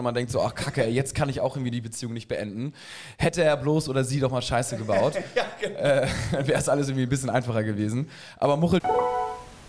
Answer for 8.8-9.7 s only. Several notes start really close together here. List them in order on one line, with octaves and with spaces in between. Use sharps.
F#5 A4 B4 B5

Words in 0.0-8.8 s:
man denkt so, ach kacke, jetzt kann ich auch irgendwie die Beziehung nicht beenden. Hätte er bloß oder sie doch mal Scheiße gebaut, äh, dann wäre es alles irgendwie ein bisschen einfacher gewesen. Aber Muchel,